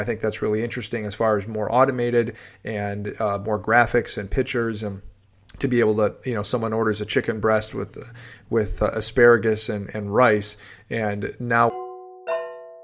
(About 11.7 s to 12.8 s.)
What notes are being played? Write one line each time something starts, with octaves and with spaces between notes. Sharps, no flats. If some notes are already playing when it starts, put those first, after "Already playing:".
Already playing: F#4 B4 F#5 C6
B4 E5 A5 C6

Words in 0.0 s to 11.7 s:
think that's really interesting as far as more automated and uh, more graphics and pictures and to be able to, you know, someone orders a chicken breast with with uh, asparagus and, and rice, and now